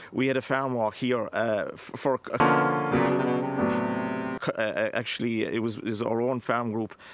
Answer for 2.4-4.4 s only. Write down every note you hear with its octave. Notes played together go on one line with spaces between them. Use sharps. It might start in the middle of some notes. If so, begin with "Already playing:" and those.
Already playing: B2 D3 F3 A#3 C#4 F4
A#2 C#3 F#3 B3 D4
B2
C3
B2
C3
A2 F#3 B3 D4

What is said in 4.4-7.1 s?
actually it was, it was our own farm group,